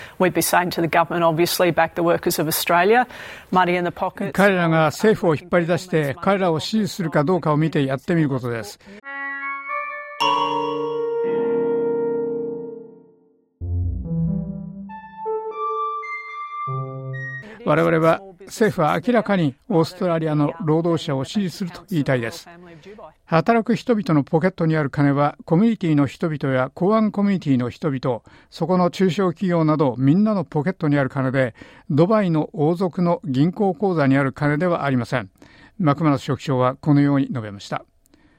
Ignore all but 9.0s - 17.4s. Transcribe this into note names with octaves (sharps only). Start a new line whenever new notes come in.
C#4
C#6
D5
D3 A#4 C#5 A#5 B5 C#6
F2 A2 D3
F2
B1
E3
G3
A5
A4
D6
C7
D6
C3
A#6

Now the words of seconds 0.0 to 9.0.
we'd be saying to the government, obviously, back the workers of Australia, money in the pockets. 彼らが政府を引っ張り出して、彼らを支持するかどうかを見てやってみることです。